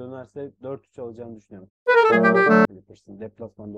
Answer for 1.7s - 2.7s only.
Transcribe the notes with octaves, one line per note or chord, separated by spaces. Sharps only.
B4
A#4
A4
A#2 F#3 A3 G#4
G4
G4
D3 F#3 A3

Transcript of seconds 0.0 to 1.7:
dönerse 4-3 alacağını düşünüyorum